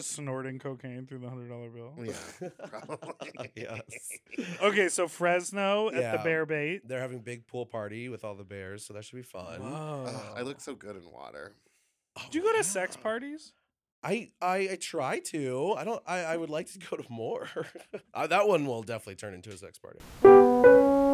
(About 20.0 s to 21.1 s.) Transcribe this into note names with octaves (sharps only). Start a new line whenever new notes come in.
B3 G4
C#4 B4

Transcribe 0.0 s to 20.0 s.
just snorting cocaine through the hundred dollar bill. yeah, probably. yes. Okay, so Fresno at the Bear Bait. They're having big pool party with all the bears, so that should be fun. Ugh, I look so good in water. Oh, Do you go to sex parties? I, I I try to. I don't. I, I would like to go to more. uh, that one will definitely turn into a sex party.